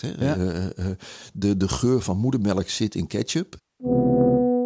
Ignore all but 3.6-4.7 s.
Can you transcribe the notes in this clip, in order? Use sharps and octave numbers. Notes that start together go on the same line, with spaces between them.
C#2 C3 E3 B3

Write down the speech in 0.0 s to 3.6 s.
Hè. Ja. Eh, de, de geur van moedermelk zit in ketchup.